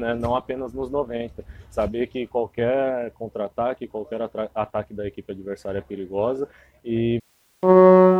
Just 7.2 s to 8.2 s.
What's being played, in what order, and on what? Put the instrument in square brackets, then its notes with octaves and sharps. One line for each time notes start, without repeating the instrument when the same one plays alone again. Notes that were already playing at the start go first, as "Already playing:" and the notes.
[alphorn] F#3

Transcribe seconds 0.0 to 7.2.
né? não apenas nos 90. Saber que qualquer contra-ataque, qualquer ataque da equipe adversária é perigosa e